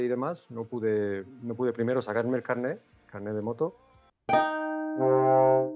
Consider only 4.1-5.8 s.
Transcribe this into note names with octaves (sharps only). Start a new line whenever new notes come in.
D#4 G5
C3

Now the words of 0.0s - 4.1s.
y demás, no pude, no pude primero sacarme el carnet, carnet de moto,